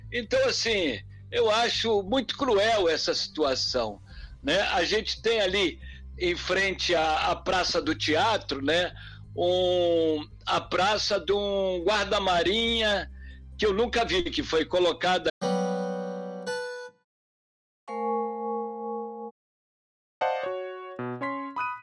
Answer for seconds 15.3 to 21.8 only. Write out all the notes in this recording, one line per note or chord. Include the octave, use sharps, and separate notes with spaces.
F#3 G3 B3
B4 A5
A3 A#4 C5 F5 G#5 C#6
C5 D5 D#5 F5 F#5 A5
F#4 C#5
B2
C#4 C#5 C6 B6
B5 D#6 F#6 D#7